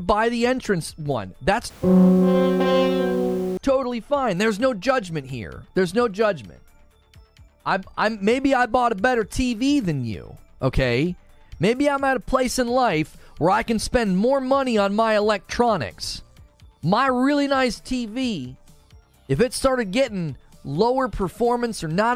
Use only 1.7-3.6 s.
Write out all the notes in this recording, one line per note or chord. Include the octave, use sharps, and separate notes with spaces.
F#3 C4
C4
C4
B3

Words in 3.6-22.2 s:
totally fine. There's no judgment here. There's no judgment. I, I'm maybe I bought a better TV than you. Okay, maybe I'm at a place in life where I can spend more money on my electronics. My really nice TV, if it started getting lower performance or not